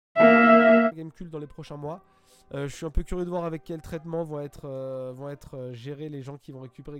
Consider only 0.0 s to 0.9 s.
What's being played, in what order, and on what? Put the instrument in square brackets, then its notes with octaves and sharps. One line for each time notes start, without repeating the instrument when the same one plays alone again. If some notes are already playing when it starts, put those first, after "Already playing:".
[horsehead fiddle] A#3 E5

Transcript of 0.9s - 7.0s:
Gamecult dans les prochains mois. je suis un peu curieux de voir avec quel traitement vont être, vont être gérés les gens qui vont récupérer